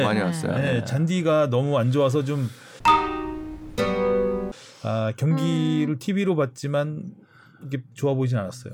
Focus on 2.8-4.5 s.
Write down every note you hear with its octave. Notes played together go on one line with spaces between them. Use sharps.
D#4 F#4 G4 A#5 D#6
F#3 G3 B3